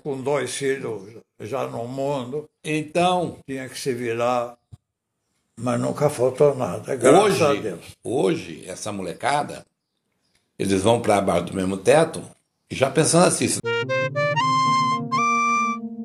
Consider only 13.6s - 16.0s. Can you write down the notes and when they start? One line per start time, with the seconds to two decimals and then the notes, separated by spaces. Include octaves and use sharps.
13.63 A#2 A#4
13.82 C3
13.89 C5
14.02 D3
14.15 D5
14.21 D#3
14.35 A#5
14.40 C4 C6
14.66 A#3
14.92 A#3
15.12 C6
15.18 A#3 D6
15.56 A3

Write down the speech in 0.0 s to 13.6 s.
com dois filhos já no mundo. Então, Tinha que se virar. Mas nunca faltou nada. Graças a hoje, Deus. hoje, essa molecada, eles vão para abaixo do mesmo teto e já pensando assim, se